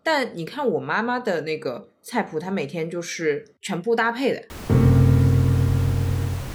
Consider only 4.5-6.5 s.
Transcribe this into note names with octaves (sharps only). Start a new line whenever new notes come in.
F#1 C3 A3